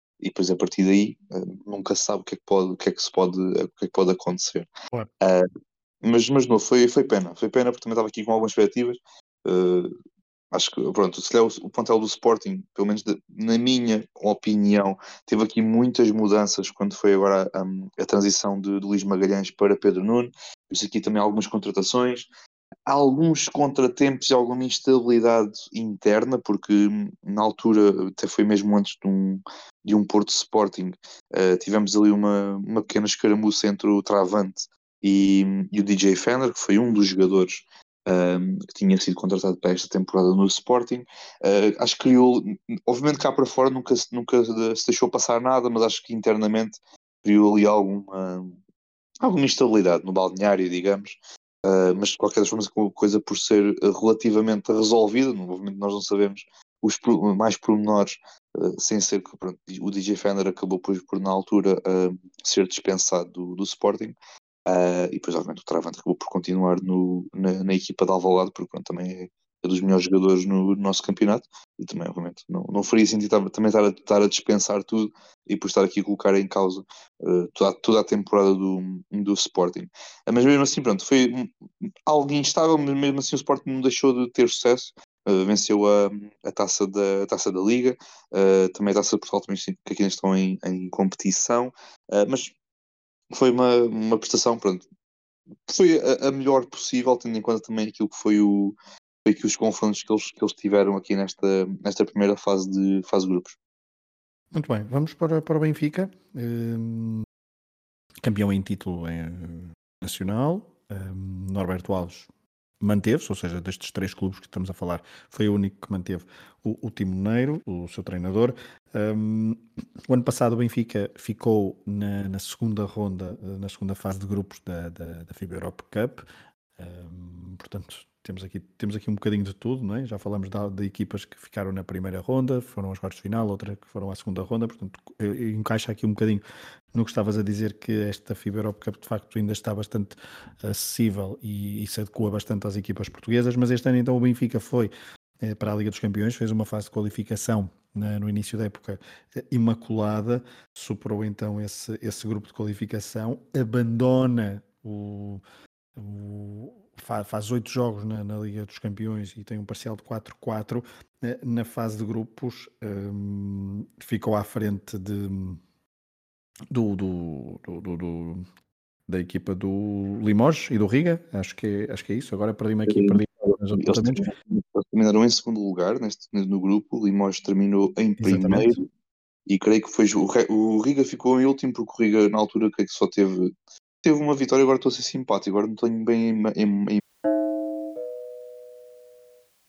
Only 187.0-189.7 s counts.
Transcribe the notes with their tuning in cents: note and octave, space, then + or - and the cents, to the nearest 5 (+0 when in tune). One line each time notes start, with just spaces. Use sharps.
D#4 +0 C5 +45 E5 +0
B4 +0 D#5 -25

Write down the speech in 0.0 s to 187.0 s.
E depois a partir daí uh, nunca se sabe o que é que pode, o que é que se pode, o que é que pode acontecer. Uh, mas, mas não, foi, foi pena, foi pena porque também estava aqui com algumas expectativas. Uh, acho que, pronto, se o, o plantel do Sporting, pelo menos de, na minha opinião, teve aqui muitas mudanças quando foi agora a, a transição de, de Luís Magalhães para Pedro Nuno. Isso aqui também algumas contratações, alguns contratempos e alguma instabilidade interna, porque na altura, até foi mesmo antes de um, de um Porto Sporting, uh, tivemos ali uma, uma pequena escaramuça entre o Travante e, e o DJ Fender, que foi um dos jogadores um, que tinha sido contratado para esta temporada no Sporting. Uh, acho que criou, obviamente cá para fora nunca, nunca se deixou passar nada, mas acho que internamente criou ali alguma, alguma instabilidade no balneário, digamos. Uh, mas de qualquer forma, a coisa por ser relativamente resolvida, no movimento nós não sabemos os mais pormenores, uh, sem ser que pronto, o DJ Fender acabou por, por na altura ser dispensado do, do Sporting, Uh, e depois, obviamente, o Travante acabou por continuar no, na, na equipa de Alvalade, porque pronto, também é, é dos melhores jogadores no, no, nosso campeonato. E também, obviamente, não, não faria sentido também estar a, estar a dispensar tudo e por estar aqui a colocar em causa uh, toda, toda a temporada do, do Sporting. Uh, mas mesmo assim, pronto, foi algo instável, mas mesmo assim o Sporting não deixou de ter sucesso. Uh, venceu a, a, taça da, a taça da Liga, uh, também a taça de Portugal, também, que aqui estão em, em competição, uh, mas foi uma, uma prestação, pronto, foi a, a, melhor possível, tendo em conta também aquilo que foi o foi aqui os confrontos que eles, que eles tiveram aqui nesta, nesta primeira fase de fase de grupos. Muito bem, vamos para, para o Benfica, um, campeão em título em, nacional, um, Norberto Alves manteve-se, ou seja, destes três clubes que estamos a falar, foi o único que manteve o, o Timoneiro, o seu treinador. Um, o ano passado o Benfica ficou na, na, segunda ronda, na segunda fase de grupos da, da, da FIBA Europe Cup, um, portanto temos aqui, temos aqui um bocadinho de tudo, não é? Já falamos de, de, equipas que ficaram na primeira ronda, foram aos quartos de final, outras que foram à segunda ronda, portanto, encaixa aqui um bocadinho no que estavas a dizer que esta FIBA Europe Cup de facto ainda está bastante acessível e, e se adequa bastante às equipas portuguesas, mas este ano então o Benfica foi eh, para a Liga dos Campeões, fez uma fase de qualificação na, no início da época eh, imaculada, superou então esse, esse grupo de qualificação, abandona o faz oito jogos na, na, Liga dos Campeões e tem um parcial de 4-4. Eh, na fase de grupos um, ficou à frente de, do, do, do, do, da equipa do Limoges e do Riga. Acho que é, acho que é isso. Agora perdi-me aqui. Perdi eles terminaram em segundo lugar neste, no grupo. O Limoges terminou em primeiro. Exatamente. E creio que foi o, o Riga ficou em último porque o Riga na altura creio que só teve teve uma vitória, agora estou a ser simpático, agora não tenho bem em, em, em